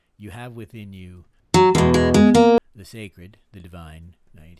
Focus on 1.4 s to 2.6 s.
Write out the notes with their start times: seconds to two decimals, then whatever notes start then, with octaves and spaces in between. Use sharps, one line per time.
1.54 F#3
1.75 E2 B2 G#3
1.94 G#3
2.14 G#3
2.35 A#3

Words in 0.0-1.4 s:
you have within you